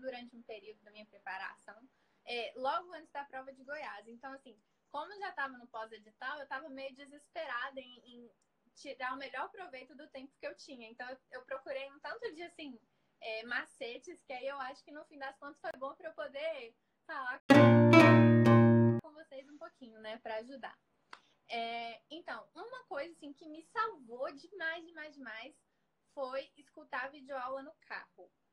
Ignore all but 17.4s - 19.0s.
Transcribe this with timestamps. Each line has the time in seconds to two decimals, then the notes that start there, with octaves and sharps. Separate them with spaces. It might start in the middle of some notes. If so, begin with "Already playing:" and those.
17.50 C#4
17.54 A#2 D4
17.93 E4
18.00 A#2 D#4
18.46 A#2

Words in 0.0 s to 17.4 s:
durante um período da minha preparação, é, logo antes da prova de Goiás. Então, assim, como já estava no pós-edital, eu estava meio desesperada em, em tirar o melhor proveito do tempo que eu tinha. Então, eu, procurei um tanto de, assim, é, macetes, que aí eu acho que no fim das contas foi bom para eu poder falar